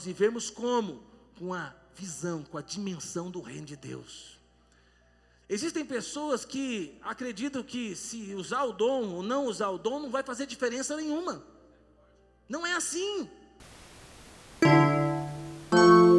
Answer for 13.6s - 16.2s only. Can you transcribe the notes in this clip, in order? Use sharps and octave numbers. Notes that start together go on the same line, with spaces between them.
D3 E4
F3 A3 C#6